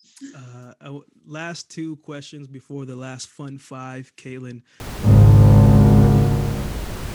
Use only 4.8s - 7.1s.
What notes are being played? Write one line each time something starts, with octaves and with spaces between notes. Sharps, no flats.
G#1 C#2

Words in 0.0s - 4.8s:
Uh, last two questions before the last fun five, Kaetlyn.